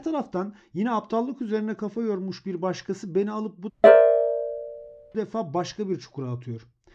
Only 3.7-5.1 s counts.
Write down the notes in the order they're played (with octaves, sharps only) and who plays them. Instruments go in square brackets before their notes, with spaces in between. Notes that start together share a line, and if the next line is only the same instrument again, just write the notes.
[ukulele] A#4 C5 D5 E5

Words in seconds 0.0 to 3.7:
taraftan yine aptallık üzerine kafa yormuş bir başkası beni alıp bu